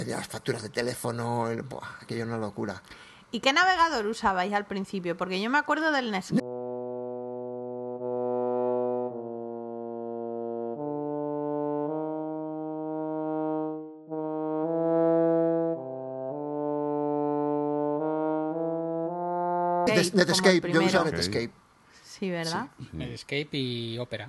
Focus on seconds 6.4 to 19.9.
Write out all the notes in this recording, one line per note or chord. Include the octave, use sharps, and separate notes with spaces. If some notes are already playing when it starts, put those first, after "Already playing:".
Already playing: B2
B2
A#2
D3
D#3
D#3
E3
C3
D3
D#3
E3
F3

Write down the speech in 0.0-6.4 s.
las facturas de teléfono, el- buah, aquello era una locura. ¿Y qué navegador usabais al principio? Porque yo me acuerdo del Netscape.